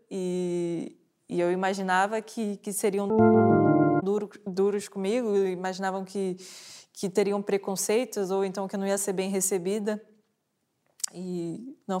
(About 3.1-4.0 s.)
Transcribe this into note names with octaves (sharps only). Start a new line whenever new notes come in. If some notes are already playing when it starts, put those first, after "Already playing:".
Already playing: A3
A2 F4
G3
D#3
D3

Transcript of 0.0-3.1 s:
E, e eu imaginava que, que seriam